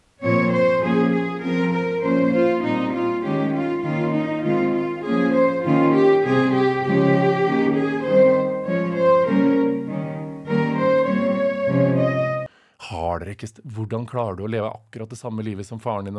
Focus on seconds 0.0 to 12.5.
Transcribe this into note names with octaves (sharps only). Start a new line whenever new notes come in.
A#2 F3 C4 C#5
C5
F3 A#3 C#4 G#4
G#4
F3 C4 A#4
A#4
A#2 F3 A#3 C#4 C5
F4
A#2 G3 C4 D#4
F4
D#3 G#3 C#4 G4
F4
D#3 A#3 C#4 F4
D#4
D#3 G#3 C4 F4
F4
F3 A#3 C#4 G#4
C5
D#3 A#3 C#4 F4
G4
C3 G3 C4 G#4
G4
C#3 F3 G#3 C#4 G4
D#3 A#3 C#4
G#4
D#3 G3 C4 C5
F3 G#3 C#4 C#5
C5
C#3 G3 A#3 C#4 A#4
D#3 G3 C#4
D#3 G3 A#3 C#4 A#4
C5
A#2 G3 C4 C#5
C3 F3 G#3 C#4
D#5